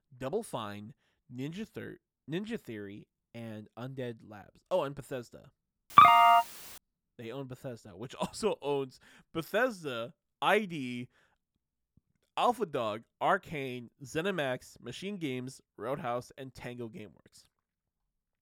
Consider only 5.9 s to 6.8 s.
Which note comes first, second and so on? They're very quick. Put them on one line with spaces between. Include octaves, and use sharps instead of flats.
D6 D#6 F5 A#5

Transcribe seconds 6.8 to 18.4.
They own Bethesda, which also owns Bethesda, ID, Alpha Dog, Arcane, ZeniMax, Machine Games, Roundhouse, and Tango Gameworks.